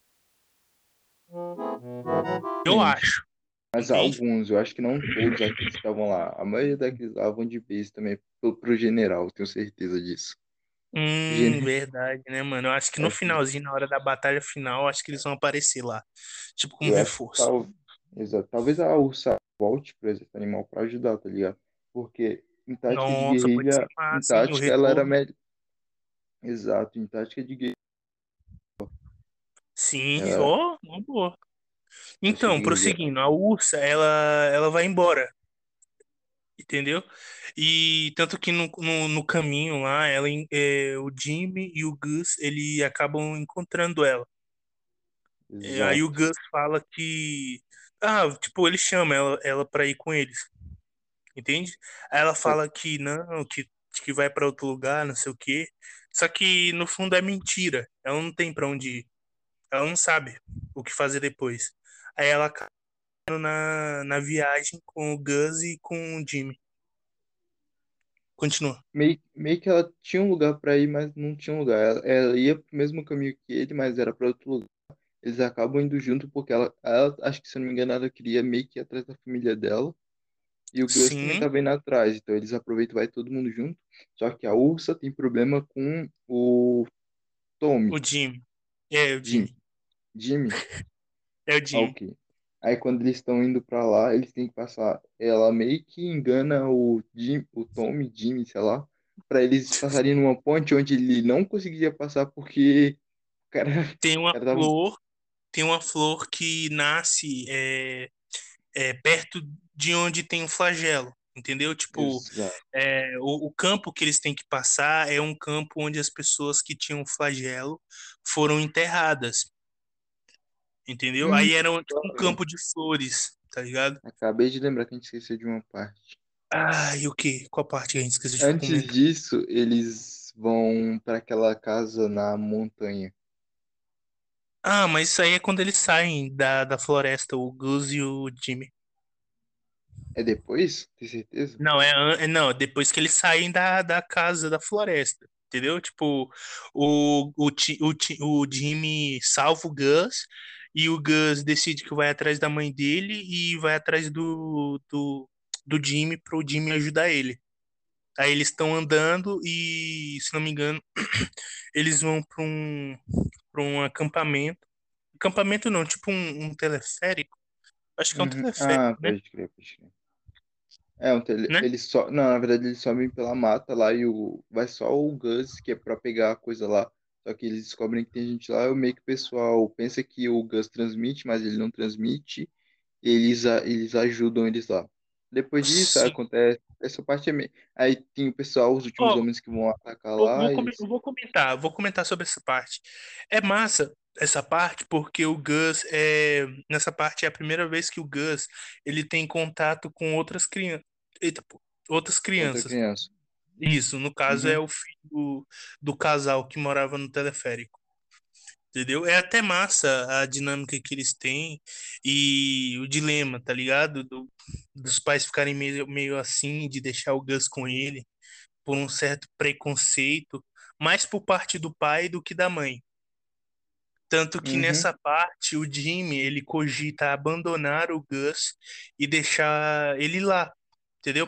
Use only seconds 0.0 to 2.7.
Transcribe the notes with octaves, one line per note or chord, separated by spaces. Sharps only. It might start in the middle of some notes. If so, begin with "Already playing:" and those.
F3
A3 B3 C4 E4 G#4
B2
G#2 D#3 E3 B3 E4 F#4
A2 E3 F#3 E4 F#5 A#5
E4 F4 G4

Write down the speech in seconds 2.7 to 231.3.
Eu acho. Mas alguns, eu acho que não todos aqueles que estavam lá. A maioria daqueles lá vão de base também pro, pro general, tenho certeza disso. Hum, Gen... verdade, né, mano? Eu acho que no é, finalzinho, na hora da batalha final, acho que eles vão aparecer lá. Tipo, como reforço. Tal... Exato. Talvez a Ursa volte pro exército animal pra ajudar, tá ligado? Porque em tática Nossa, de guerrilha, em tática, ela era melhor Exato, em tática de guerra. Sim, é. ó, uma boa. Então, prosseguindo, a ursa, ela, ela vai embora. Entendeu? E tanto que no, no, no caminho lá, ela, é, o Jimmy e o Gus, ele acabam encontrando ela. É, aí o Gus fala que. Ah, tipo, ele chama ela, ela pra ir com eles. Entende? Aí ela fala que não, que, que vai para outro lugar, não sei o quê. Só que no fundo é mentira. Ela não tem para onde ir. Ela não sabe o que fazer depois. Aí ela acaba na, na viagem com o Gus e com o Jimmy. Continua. Meio, meio que ela tinha um lugar para ir, mas não tinha um lugar. Ela, ela ia pro mesmo caminho que ele, mas era para outro lugar. Eles acabam indo junto porque ela, ela, acho que se não me engano, ela queria meio que ir atrás da família dela. E o Gus também tá indo atrás, então eles aproveitam vai todo mundo junto. Só que a Ursa tem problema com o Tommy. O Jimmy. É, o Jimmy. Jimmy? É o Jimmy. Ah, ok. Aí quando eles estão indo pra lá, eles têm que passar. Ela meio que engana o Jim, o Tommy, Jimmy, sei lá, pra eles passarem numa ponte onde ele não conseguia passar porque o cara. Tem uma cara flor. Tava... Tem uma flor que nasce é, é, perto de onde tem o flagelo, entendeu? Tipo, é, o, o, campo que eles têm que passar é um campo onde as pessoas que tinham flagelo foram enterradas, entendeu? Hum, Aí era um, tipo, um campo de flores, tá ligado? Acabei de lembrar que a gente esqueceu de uma parte. Ah, e o quê? Qual parte que a gente esqueceu de Antes comentar? disso, eles vão para aquela casa na montanha. Ah, mas isso aí é quando eles saem da, da floresta, o Gus e o Jimmy. É depois? Tem certeza? Não, é, é não, depois que eles saem da, da casa da floresta. Entendeu? Tipo, o, o, o, o Jimmy salva o Gus e o Gus decide que vai atrás da mãe dele e vai atrás do, do, do Jimmy pro Jimmy ajudar ele. Aí eles estão andando e, se não me engano, eles vão para um, um acampamento. Acampamento não, tipo um, um teleférico. Acho que é um uhum. teleférico, ah, né? Pode crer, pode crer. É, um tele... né? eles só. Não, na verdade eles sobem pela mata lá e o... vai só o Gus, que é pra pegar a coisa lá Só que eles descobrem que tem gente lá, e meio que o pessoal pensa que o Gus transmite, mas ele não transmite, e eles, a- eles ajudam eles lá. Depois disso, Sim. acontece. Essa parte é meio. Aí tem o pessoal, os últimos Ó, homens que vão atacar vou, lá, vou, eu vou comentar, vou comentar sobre essa parte. É massa essa parte porque o Gus é nessa parte é a primeira vez que o Gus ele tem contato com outras crianças, outras Outra crianças. criança. Isso, no caso é Uhum. o filho do, do casal que morava no teleférico. Entendeu? É até massa a dinâmica que eles têm e o dilema, tá ligado? Do- dos pais ficarem meio, meio assim, de deixar o Gus com ele, por um certo preconceito, mais por parte do pai do que da mãe. Tanto que Uhum. nessa parte o Jimmy, ele cogita abandonar o Gus e deixar ele lá, entendeu?